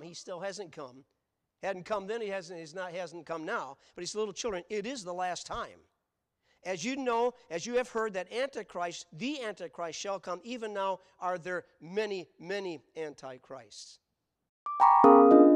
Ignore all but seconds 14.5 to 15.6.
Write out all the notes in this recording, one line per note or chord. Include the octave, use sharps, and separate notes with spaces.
D6
G5 G#5 A#5 B5 C#6 D6
B3 C#4 G#4 A#4 F5 D#6
D4 F4 D#5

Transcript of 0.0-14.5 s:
He still hasn't come. Hadn't come then, he hasn't, he's not, hasn't come now. But he's little children. It is the last time. As you know, as you have heard, that Antichrist, the Antichrist, shall come. Even now are there many, many Antichrists.